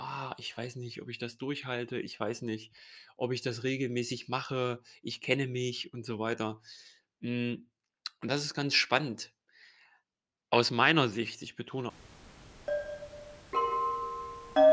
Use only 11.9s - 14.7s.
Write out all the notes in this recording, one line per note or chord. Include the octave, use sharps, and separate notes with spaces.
D5
G4 A#4 C6
C#4 D#5 A#5 D6